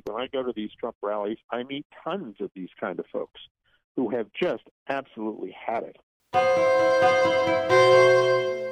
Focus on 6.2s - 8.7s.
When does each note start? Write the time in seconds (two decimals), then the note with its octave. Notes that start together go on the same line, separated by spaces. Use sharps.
6.34 B3 C5
6.57 E4
6.79 E4
7.02 B3
7.25 E4
7.47 E4
7.69 B2 C5
7.92 A3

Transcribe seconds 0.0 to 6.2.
When I go to these Trump rallies, I meet tons of these kind of folks who have just absolutely had it